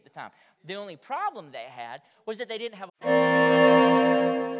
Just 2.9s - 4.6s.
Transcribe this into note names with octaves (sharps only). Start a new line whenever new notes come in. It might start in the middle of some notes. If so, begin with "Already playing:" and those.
E3 A#3 C4 D5 C#6